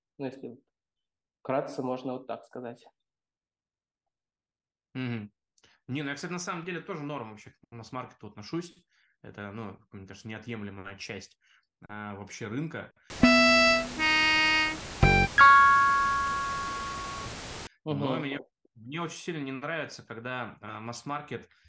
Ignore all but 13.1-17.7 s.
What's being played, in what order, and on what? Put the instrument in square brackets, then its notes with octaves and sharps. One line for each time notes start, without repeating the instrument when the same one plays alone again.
[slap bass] B3 [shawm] E5
[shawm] D#4
[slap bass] F#1 [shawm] G5
[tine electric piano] C#6 F6 G#6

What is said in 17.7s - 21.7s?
Но Мгм. мне, мне очень сильно не нравится, когда а, масс-маркет